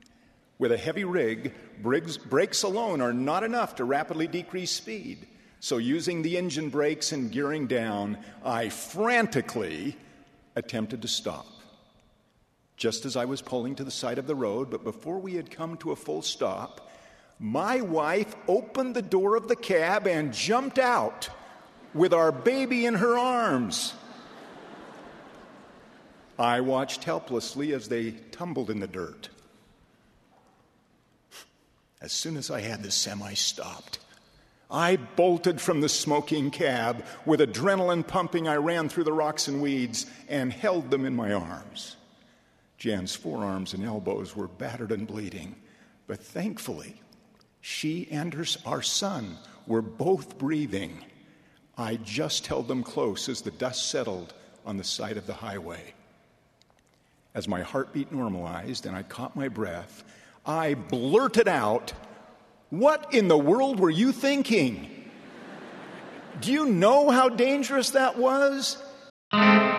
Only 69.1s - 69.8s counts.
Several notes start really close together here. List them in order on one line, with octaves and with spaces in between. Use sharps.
G#3 A3 C4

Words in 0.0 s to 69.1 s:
With a heavy rig, brakes alone are not enough to rapidly decrease speed. So, using the engine brakes and gearing down, I frantically attempted to stop. Just as I was pulling to the side of the road, but before we had come to a full stop, my wife opened the door of the cab and jumped out with our baby in her arms. I watched helplessly as they tumbled in the dirt. As soon as I had the semi stopped, I bolted from the smoking cab. With adrenaline pumping, I ran through the rocks and weeds and held them in my arms. Jan's forearms and elbows were battered and bleeding, but thankfully, she and her, our son were both breathing. I just held them close as the dust settled on the side of the highway. As my heartbeat normalized and I caught my breath, I blurted out, what in the world were you thinking? Do you know how dangerous that was?